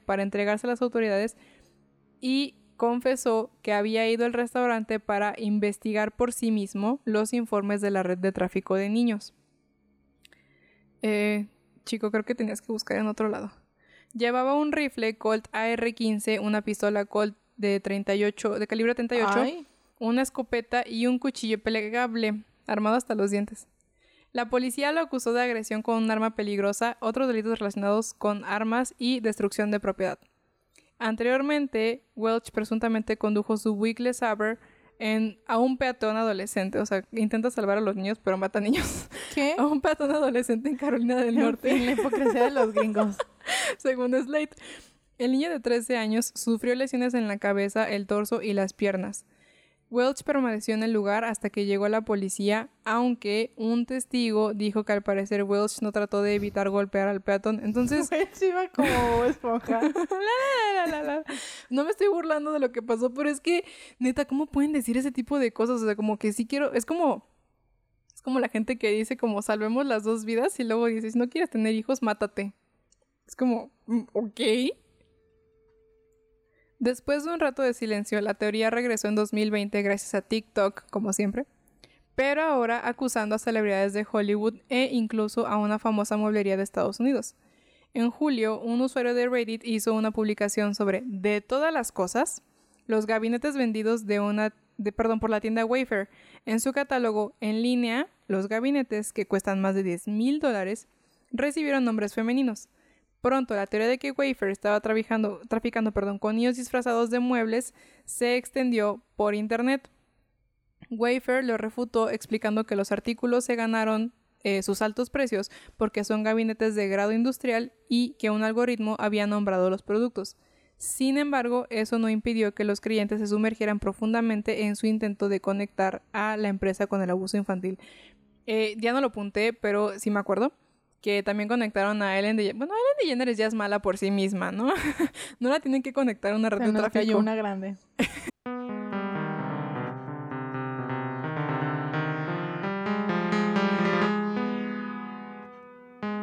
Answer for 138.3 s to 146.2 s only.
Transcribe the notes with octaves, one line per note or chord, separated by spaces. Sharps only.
B3
G#3
G3
D#3
C3
D3
B2
C3
D3
C3
C3
B2
C3
D#3
D3
C3
D3
D#3
F3
G3
G#3
F3
G#3
G3
F3
G3
F3
G#3
B3
G#3